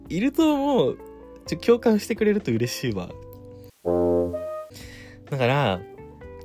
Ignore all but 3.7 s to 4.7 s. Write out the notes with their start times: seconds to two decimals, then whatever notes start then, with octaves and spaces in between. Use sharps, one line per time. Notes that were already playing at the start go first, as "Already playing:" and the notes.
3.85 F2
4.34 D#5